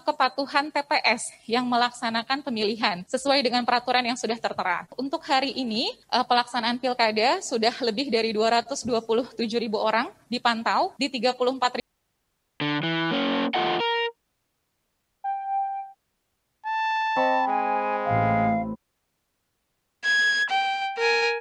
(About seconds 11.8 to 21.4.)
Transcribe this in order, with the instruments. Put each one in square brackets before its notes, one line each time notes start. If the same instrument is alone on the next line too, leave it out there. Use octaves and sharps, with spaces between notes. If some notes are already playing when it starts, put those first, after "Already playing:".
[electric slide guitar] D3
E3
A#3 C#4
E2 F4 A4 D#5 F#5
A#4
[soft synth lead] G5
[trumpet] A5
[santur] C4 B5 C#6 [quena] D#5
[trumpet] G#3 [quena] G#5
[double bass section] A1 A2 [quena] F5
[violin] G#6
G5
A#4 G#5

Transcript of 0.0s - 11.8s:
kepatuhan TPS yang melaksanakan pemilihan sesuai dengan peraturan yang sudah tertera. Untuk hari ini eh, pelaksanaan pilkada sudah lebih dari 227 ribu orang dipantau di 34